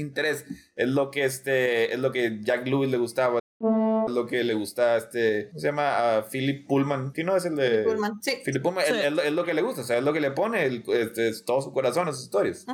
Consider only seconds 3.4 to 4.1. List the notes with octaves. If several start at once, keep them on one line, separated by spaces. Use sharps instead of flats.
A3